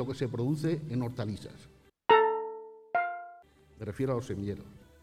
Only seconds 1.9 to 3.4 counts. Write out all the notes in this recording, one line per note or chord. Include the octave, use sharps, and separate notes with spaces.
A4 A#5
F5